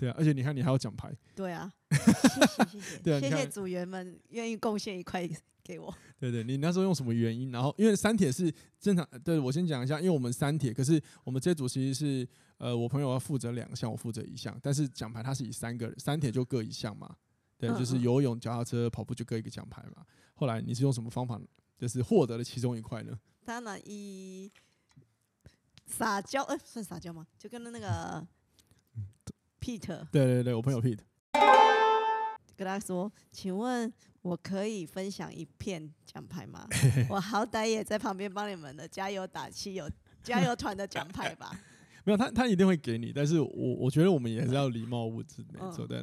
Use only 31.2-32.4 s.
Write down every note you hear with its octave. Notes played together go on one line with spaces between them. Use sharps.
D4
G#4
C5
A4